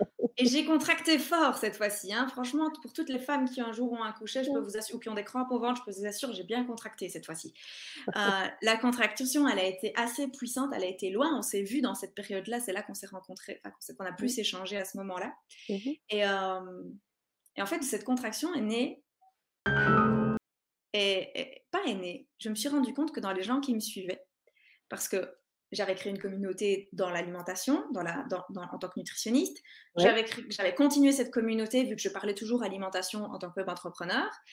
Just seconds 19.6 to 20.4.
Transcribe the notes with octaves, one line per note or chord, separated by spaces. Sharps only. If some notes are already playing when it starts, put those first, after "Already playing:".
C#2 G6
F#6
C3 F3 A3 E6
D#6
C#2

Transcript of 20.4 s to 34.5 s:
et, pas aînée. Je me suis rendu compte que dans les gens qui me suivaient, parce que j'avais créé une communauté dans l'alimentation, dans la, dans, en tant que nutritionniste. J'avais, j'avais continué cette communauté vu que je parlais toujours alimentation en tant que web entrepreneur.